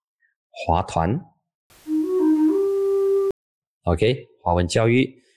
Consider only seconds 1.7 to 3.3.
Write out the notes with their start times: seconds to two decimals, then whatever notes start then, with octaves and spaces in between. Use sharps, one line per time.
1.86 D#4
2.02 F#4
2.18 D#4
2.35 D#4
2.50 G4